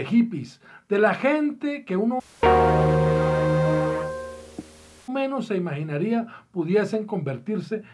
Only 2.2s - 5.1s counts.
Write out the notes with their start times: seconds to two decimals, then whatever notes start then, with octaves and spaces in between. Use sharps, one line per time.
2.43 D#2 D#3 F#4 A#4 C5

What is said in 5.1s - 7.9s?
menos se imaginaría pudiesen convertirse